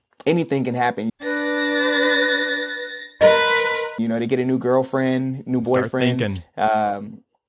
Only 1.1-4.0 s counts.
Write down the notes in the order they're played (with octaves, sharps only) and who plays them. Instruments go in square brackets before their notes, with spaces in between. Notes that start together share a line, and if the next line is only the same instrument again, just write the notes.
[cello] D4 [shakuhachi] B4 [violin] A6 A#6
[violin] A#4 [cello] B4 [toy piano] D#5 [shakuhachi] C6